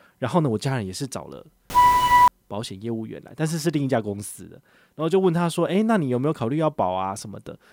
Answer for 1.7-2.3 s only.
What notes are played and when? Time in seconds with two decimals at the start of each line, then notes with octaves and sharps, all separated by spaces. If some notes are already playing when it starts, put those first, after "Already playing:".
1.75 B5